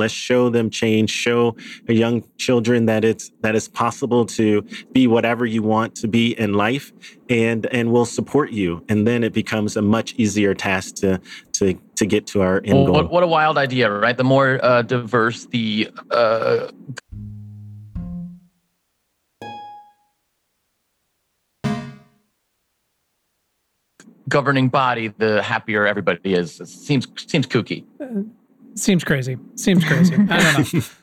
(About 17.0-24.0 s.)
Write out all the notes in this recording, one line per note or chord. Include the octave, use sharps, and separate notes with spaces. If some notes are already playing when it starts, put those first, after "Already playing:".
G#2
F3
G#5
C#3 G#3 A#3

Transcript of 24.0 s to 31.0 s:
governing body, the happier everybody is. It seems seems kooky. Seems crazy. Seems crazy. I don't